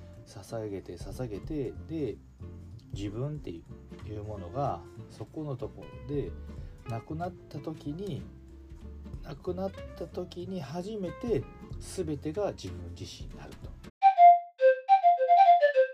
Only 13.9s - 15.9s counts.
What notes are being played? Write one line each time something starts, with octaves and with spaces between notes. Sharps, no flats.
G5
F5
C5
G5
F5
C5
F5
G5
F5
D5
C5